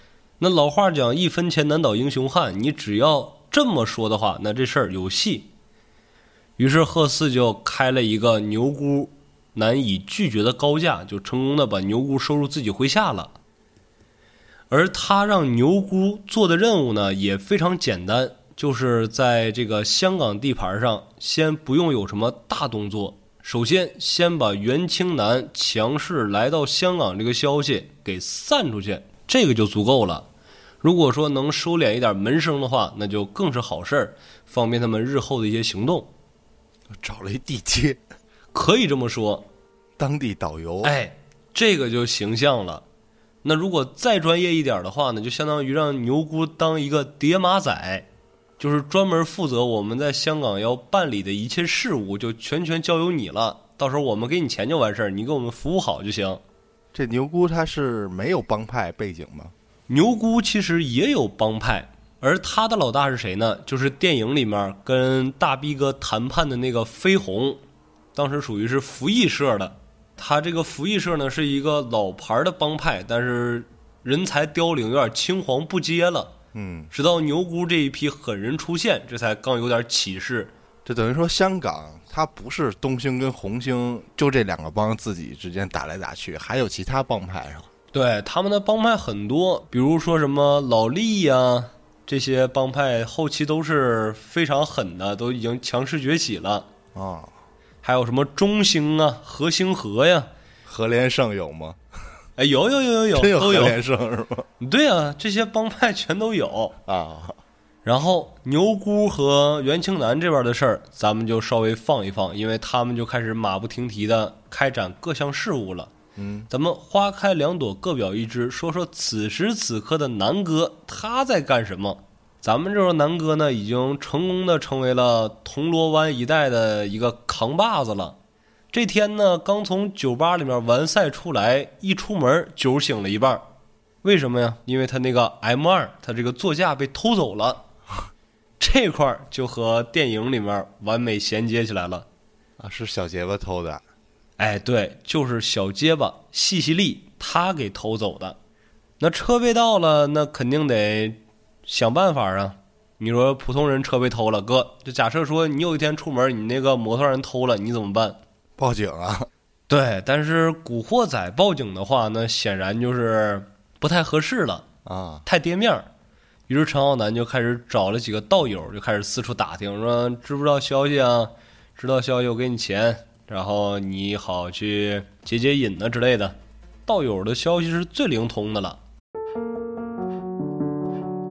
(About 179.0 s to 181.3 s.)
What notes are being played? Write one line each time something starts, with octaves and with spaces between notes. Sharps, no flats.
A4
A#3
A#3
A#3
F#3
F#3
D3
D3
F#3
F#3